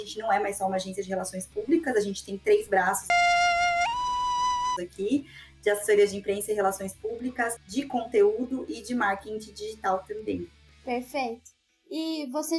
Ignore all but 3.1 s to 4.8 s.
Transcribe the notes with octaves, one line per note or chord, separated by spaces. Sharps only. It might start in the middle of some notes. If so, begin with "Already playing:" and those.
Already playing: F5
A#5
B5